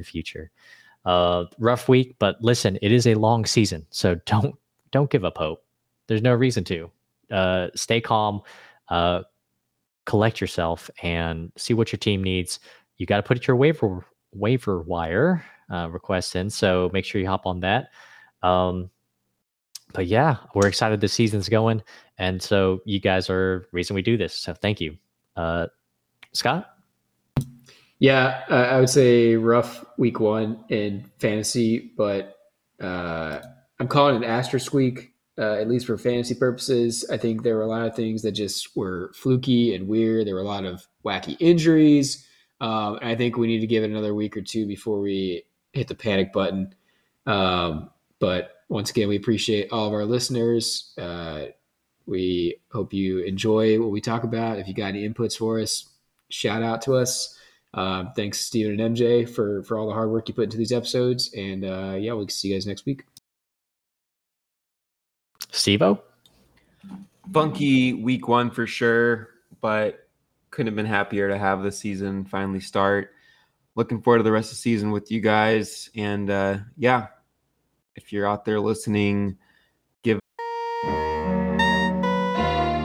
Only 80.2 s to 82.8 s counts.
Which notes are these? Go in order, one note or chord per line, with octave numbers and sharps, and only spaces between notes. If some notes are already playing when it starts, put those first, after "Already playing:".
A#4
D#2
F#3
A#5
B4
D#2 F4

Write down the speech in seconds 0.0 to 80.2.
future. Uh, rough week, but listen, it is a long season, so don't don't give up hope. There's no reason to. Uh, stay calm, uh, collect yourself, and see what your team needs. You got to put your waiver waiver wire uh, request in, so make sure you hop on that. Um, but yeah, we're excited the season's going, and so you guys are reason we do this. So thank you, uh, Scott. Yeah, uh, I would say rough week one in fantasy, but uh, I'm calling it asterisk week, uh, at least for fantasy purposes. I think there were a lot of things that just were fluky and weird. There were a lot of wacky injuries. Um, I think we need to give it another week or two before we hit the panic button. Um, but once again, we appreciate all of our listeners. Uh, We hope you enjoy what we talk about. If you got any inputs for us, shout out to us. Um, thanks, Steven and MJ, for for all the hard work you put into these episodes. And uh, yeah, we'll see you guys next week. Stevo? Funky week one for sure, but couldn't have been happier to have the season finally start. Looking forward to the rest of the season with you guys. And uh, yeah, if you're out there listening, give